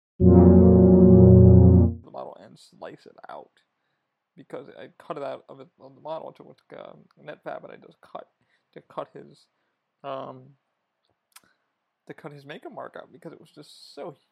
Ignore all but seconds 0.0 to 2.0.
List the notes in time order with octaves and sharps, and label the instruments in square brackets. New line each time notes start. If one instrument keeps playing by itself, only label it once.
[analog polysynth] F2 A#2 [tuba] F#3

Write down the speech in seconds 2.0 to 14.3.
the model and slice it out because I cut it out of, it, of the model to what's um, Netfabb, and I just cut to cut his um, to cut his makeup mark out because it was just so